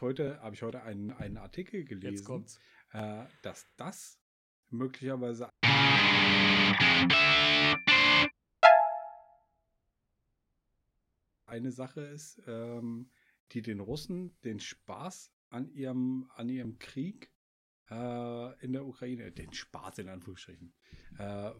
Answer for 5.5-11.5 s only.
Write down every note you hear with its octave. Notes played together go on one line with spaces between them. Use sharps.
A#2 C#3
G2 G#3
F2 G#3
D3 E5
D4 C5
E5 F5 G#5 A5